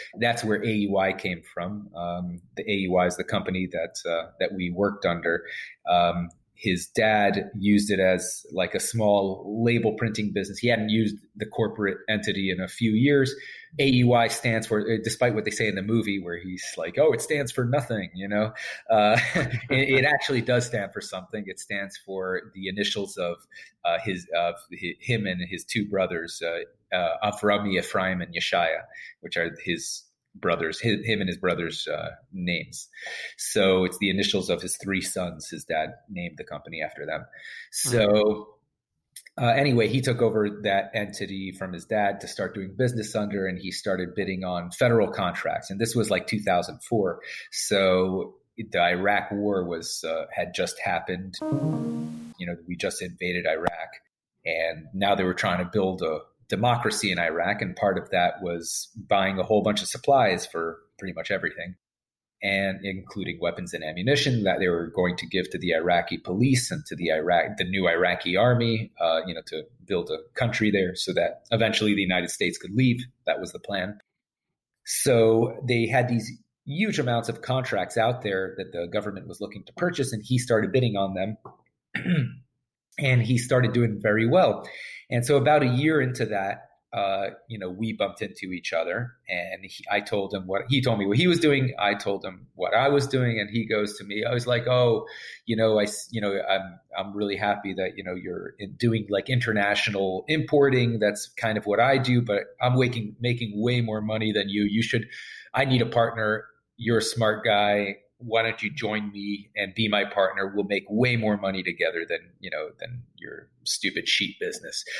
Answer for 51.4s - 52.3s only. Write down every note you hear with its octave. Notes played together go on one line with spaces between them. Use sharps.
D#4
C#3
D#3
A#3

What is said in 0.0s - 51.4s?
that's where AEY came from. Um, the AEY is the company that uh, that we worked under. Um, his dad used it as like a small label printing business. He hadn't used the corporate entity in a few years. AEY stands for, despite what they say in the movie, where he's like, "Oh, it stands for nothing," you know. Uh, it, it, actually does stand for something. It stands for the initials of uh, his of him and his two brothers, uh, uh, Ephraim, and Yeshaya, which are his brothers, him and his brothers' uh, names. So it's the initials of his three sons. His dad named the company after them. So. Uh, anyway, he took over that entity from his dad to start doing business under, and he started bidding on federal contracts. And this was like 2004. So the Iraq War was uh, had just happened.